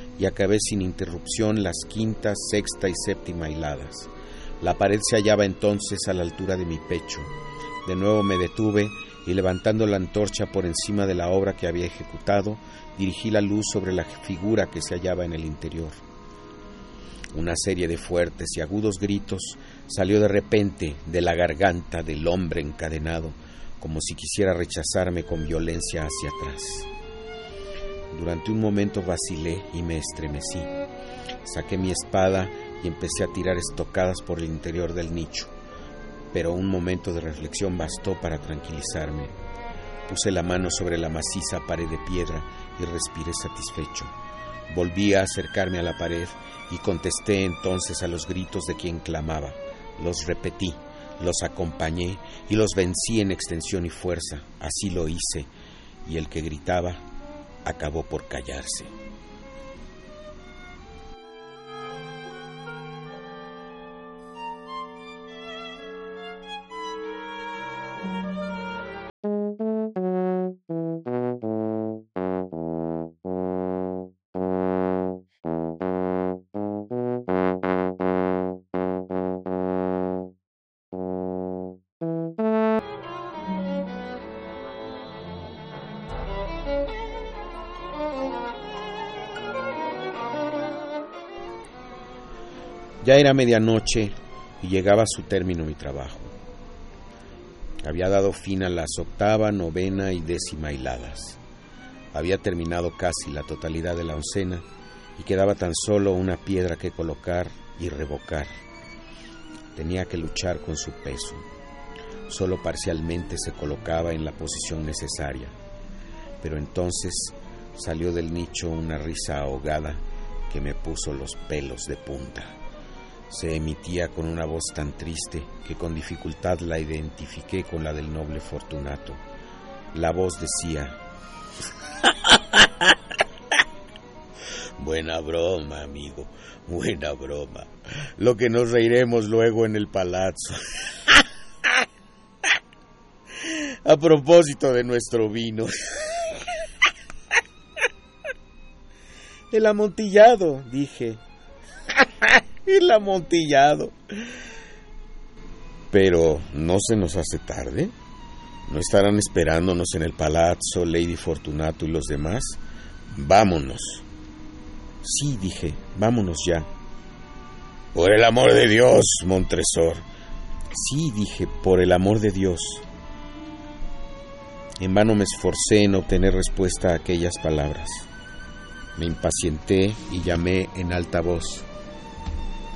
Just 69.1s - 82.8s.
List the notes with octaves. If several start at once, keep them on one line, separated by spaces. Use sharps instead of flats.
G#3
A3
F#3
E3
B2
A2
F#2
E2
F#2
F#2
E2
F#2
G#2
B2
F#2
F#2
F#2
F#2
F#2
F#2
F#2
E3
A3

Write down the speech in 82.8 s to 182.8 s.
Ya era medianoche y llegaba a su término mi trabajo. Había dado fin a las octava, novena y décima hiladas. Había terminado casi la totalidad de la oncena y quedaba tan solo una piedra que colocar y revocar. Tenía que luchar con su peso. Solo parcialmente se colocaba en la posición necesaria. Pero entonces salió del nicho una risa ahogada que me puso los pelos de punta se emitía con una voz tan triste que con dificultad la identifiqué con la del noble Fortunato. La voz decía, Buena broma, amigo, buena broma. Lo que nos reiremos luego en el palazzo. A propósito de nuestro vino. El amontillado, dije. El amontillado. Pero, ¿no se nos hace tarde? ¿No estarán esperándonos en el palazzo Lady Fortunato y los demás? Vámonos. Sí, dije, vámonos ya. Por el amor de Dios, Montresor. Sí, dije, por el amor de Dios. En vano me esforcé en obtener respuesta a aquellas palabras. Me impacienté y llamé en alta voz.